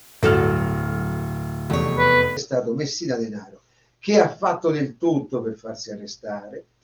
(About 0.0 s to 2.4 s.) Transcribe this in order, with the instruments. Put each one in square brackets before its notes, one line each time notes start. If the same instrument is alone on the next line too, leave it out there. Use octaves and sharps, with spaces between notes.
[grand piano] D1 F6 [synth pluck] G2 A4 A6 [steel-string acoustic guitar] F#3
[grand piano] F1 [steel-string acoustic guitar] E2 C#5
[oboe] B4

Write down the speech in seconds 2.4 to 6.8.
stato Messina Denaro, che ha fatto del tutto per farsi arrestare,